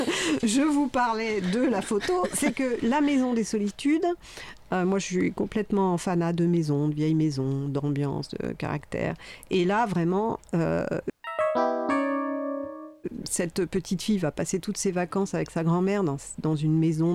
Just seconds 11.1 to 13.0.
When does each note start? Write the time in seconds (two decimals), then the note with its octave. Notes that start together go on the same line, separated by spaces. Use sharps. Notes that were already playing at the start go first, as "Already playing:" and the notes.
11.24 E5 A#5
11.39 C#5 D#5 E5
11.55 B3 E4 G4
11.89 C#4 D#4 C#5 D5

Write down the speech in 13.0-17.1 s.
cette petite fille va passer toutes ses vacances avec sa grand-mère dans, dans une maison